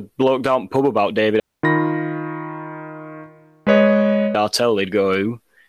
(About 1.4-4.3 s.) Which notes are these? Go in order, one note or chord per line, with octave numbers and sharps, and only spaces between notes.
D#3 F4 B5 A#6
G#3 B4 C#5 D#5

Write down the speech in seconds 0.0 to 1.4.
bloke down pub about David